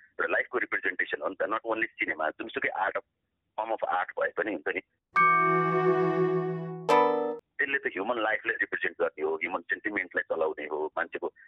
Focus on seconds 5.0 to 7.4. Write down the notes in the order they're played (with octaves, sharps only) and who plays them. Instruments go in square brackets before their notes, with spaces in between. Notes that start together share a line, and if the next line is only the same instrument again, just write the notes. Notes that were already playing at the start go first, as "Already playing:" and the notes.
[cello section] E3 F#4 [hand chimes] D6 G6 C#7
[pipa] B3 D4 A4 [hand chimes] A#4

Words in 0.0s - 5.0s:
एउटा लाइफको रिप्रेजेन्टेसन हो नि त नट ओन्ली सिनेमा जुनसुकै art of form of art भए पनि हुन्छ नि